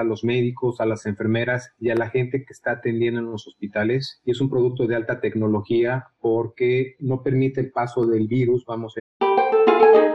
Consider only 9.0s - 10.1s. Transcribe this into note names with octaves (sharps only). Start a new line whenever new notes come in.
G4 B5
C5 G5
A4
E4 F4 G#4 F5
A4 G#5
D#4 F#4 G#4 D#5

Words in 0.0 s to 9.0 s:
los médicos, a las enfermeras y a la gente que está atendiendo en los hospitales. Y es un producto de alta tecnología porque no permite el paso del virus, vamos a